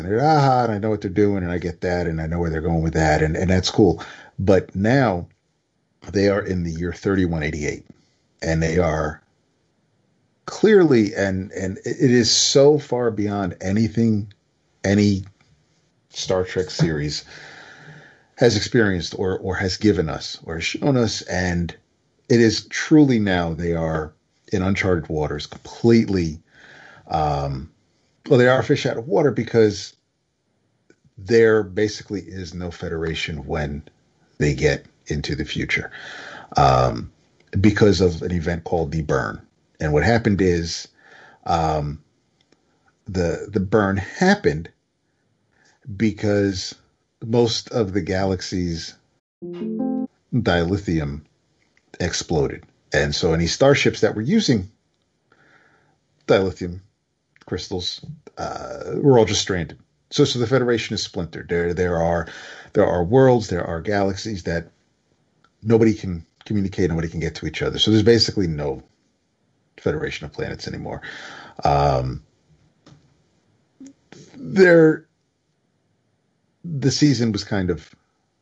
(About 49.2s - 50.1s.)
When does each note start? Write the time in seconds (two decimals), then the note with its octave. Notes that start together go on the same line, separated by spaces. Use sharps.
49.42 F3
49.61 A3
49.79 C4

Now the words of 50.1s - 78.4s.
dilithium exploded. And so any starships that were using dilithium crystals uh, were all just stranded. So so the Federation is splintered. There there are there are worlds, there are galaxies that nobody can communicate, nobody can get to each other. So there's basically no Federation of Planets anymore. Um, there the season was kind of